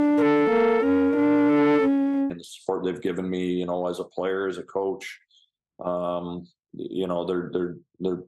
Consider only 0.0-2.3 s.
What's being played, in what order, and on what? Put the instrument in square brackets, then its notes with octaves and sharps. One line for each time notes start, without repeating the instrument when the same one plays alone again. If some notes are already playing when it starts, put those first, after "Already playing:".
Already playing: [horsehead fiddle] D4
[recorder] A#4
A4
[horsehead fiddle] A#3
[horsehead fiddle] C#4 [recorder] A#4
[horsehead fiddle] D4
[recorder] A4
[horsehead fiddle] C#4